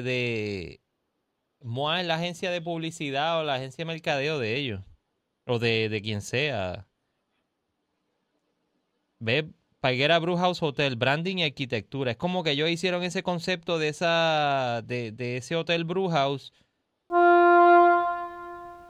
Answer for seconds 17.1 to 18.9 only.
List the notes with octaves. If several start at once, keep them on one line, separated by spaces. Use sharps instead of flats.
F4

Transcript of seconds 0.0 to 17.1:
de. MOA es la agencia de publicidad o la agencia de mercadeo de ellos. O de, de quien sea. Ve, Paguera Brew House Hotel, branding y arquitectura. Es como que ellos hicieron ese concepto de esa. de, de ese hotel Brew House.